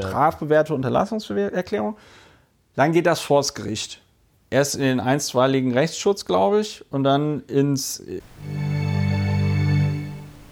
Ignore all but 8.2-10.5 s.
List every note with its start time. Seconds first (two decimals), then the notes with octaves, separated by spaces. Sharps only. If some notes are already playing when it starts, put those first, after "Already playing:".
8.34 G2 D3 A5 C#7